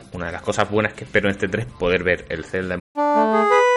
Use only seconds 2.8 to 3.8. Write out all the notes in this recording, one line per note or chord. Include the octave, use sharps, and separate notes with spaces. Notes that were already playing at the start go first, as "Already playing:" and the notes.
D4
A3
G#4
B4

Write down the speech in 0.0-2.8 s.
Una de las cosas buenas que espero en este 3 poder ver el Zelda en